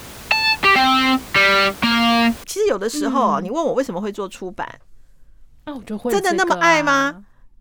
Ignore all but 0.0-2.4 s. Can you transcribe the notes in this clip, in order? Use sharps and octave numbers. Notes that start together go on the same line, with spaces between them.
A5
G4
C4
G3
A#3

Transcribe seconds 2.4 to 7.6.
其实有的时候，你问我为什么会做出版，那我就会真的那么爱吗？